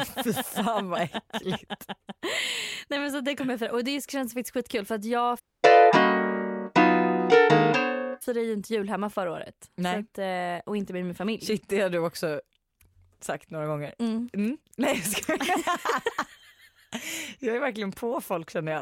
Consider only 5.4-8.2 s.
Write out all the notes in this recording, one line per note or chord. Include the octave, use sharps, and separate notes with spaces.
F4 A4 B4 D5 D#5 F5
G3 A#3 C#4 F#4 D#5
F#3 B3 D#4 F4
A4 A#4 F#5
D#3 G#3 A#3
B3 C5 C#5